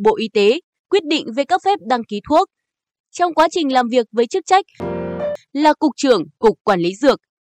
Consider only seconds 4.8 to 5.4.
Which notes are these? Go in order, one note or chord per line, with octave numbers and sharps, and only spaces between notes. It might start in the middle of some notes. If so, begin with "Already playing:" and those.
Already playing: F2 C3 G3 A#3
D5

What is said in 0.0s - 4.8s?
Bộ Y tế quyết định về cấp phép đăng ký thuốc. Trong quá trình làm việc với chức trách